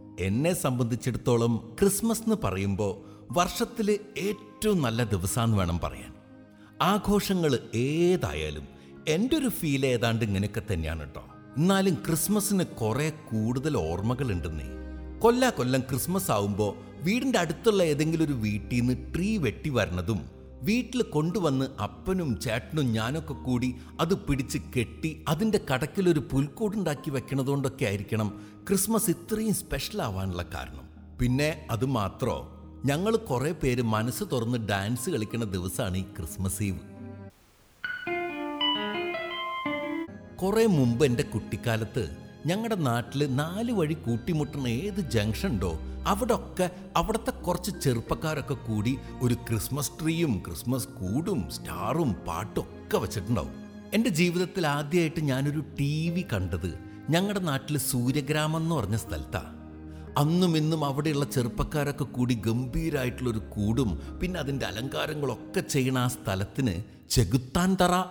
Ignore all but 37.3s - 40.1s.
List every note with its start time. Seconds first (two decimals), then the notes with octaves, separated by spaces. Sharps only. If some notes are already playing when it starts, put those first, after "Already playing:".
37.84 F#6
38.07 F4
38.29 D4
38.61 B5
38.75 G#3
38.94 F4
39.14 E5
39.31 C6
39.66 D4
39.83 E4